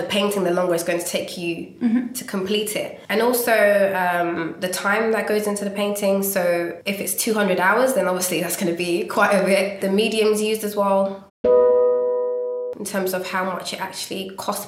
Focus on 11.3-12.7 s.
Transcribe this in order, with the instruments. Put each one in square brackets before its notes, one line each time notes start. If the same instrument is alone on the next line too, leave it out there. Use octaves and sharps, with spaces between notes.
[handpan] G4 B4 D#5